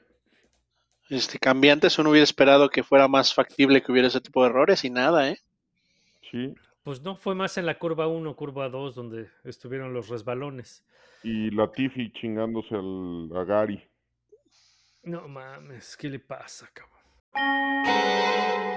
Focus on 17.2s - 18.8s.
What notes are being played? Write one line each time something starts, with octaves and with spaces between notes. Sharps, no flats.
C#4 G#5 A#6 G7
G3 G#3 A4 B4 C5 F#5 A#5 D#7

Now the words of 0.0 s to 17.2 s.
este, cambiantes, uno hubiera esperado que fuera más factible que hubiera ese tipo de errores y nada, ¿eh? Sí. Pues no, fue más en la curva 1, curva 2, donde estuvieron los resbalones. Y Latifi chingándose al, a Gary. No mames, ¿qué le pasa, cabrón?